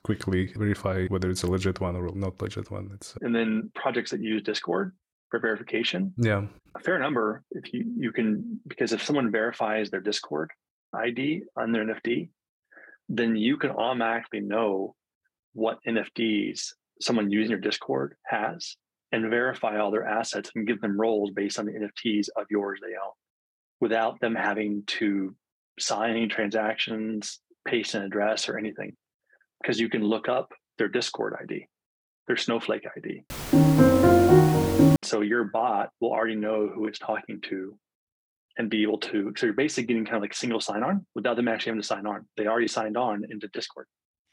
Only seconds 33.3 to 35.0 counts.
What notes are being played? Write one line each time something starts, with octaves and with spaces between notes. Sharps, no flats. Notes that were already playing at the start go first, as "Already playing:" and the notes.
D#3 C#4
F#1 C4
F#1 F4
D#3 F#4
F#1 A#4
D#3 C#4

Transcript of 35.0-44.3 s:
So your bot will already know who it's talking to and be able to. So you're basically getting kind of like single sign on without them actually having to sign on. They already signed on into Discord.